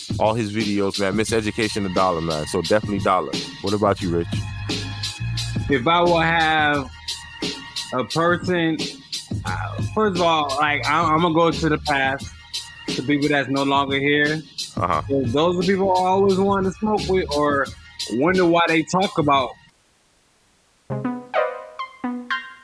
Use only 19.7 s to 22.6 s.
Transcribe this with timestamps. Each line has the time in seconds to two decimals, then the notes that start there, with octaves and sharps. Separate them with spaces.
20.90 C3 G#3
21.05 B3
21.34 B4 C5 D5 D#5 F5 F#5
21.79 C6
22.04 B3
22.30 C6 F6 G6 G#6 A#6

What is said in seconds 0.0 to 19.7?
All his videos, man. Miseducation of Dollar, man. So definitely Dollar. What about you, Rich? If I will have a person, uh, first of all, like I'm, I'm gonna go to the past, to people that's no longer here. Uh huh. 'Cause Those are people I always wanted to smoke with, or wonder why they talk about